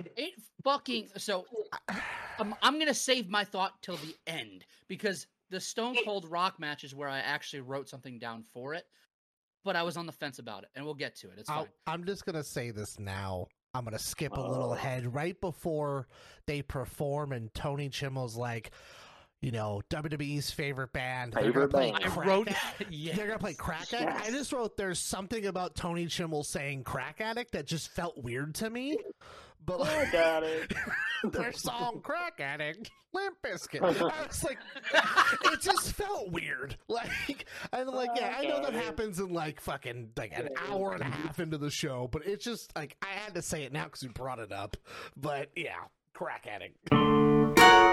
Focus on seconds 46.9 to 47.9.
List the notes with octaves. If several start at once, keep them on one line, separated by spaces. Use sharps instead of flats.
D3 A3 C6
F4 A4 A#4 C#5 F#5 D#6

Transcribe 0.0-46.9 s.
It fucking so. I'm, I'm gonna save my thought till the end because the Stone Cold Rock match is where I actually wrote something down for it, but I was on the fence about it, and we'll get to it. It's fine. I'll, I'm just gonna say this now. I'm gonna skip a Oh. little ahead right before they perform, and Tony Chimel's like, you know, WWE's favorite band. They're gonna Favorite play band. I Crack wrote Addict. yeah. They're gonna play Crack Addict. I just wrote there's something about Tony Chimel saying Crack Addict that just felt weird to me. But like, Got it. their song Crack Addict, Limp Bizkit. I was like, it just felt weird. Like, and like, yeah, I know that happens in like fucking like an hour and a half into the show, but it's just like I had to say it now because you brought it up. But yeah, Crack Addict.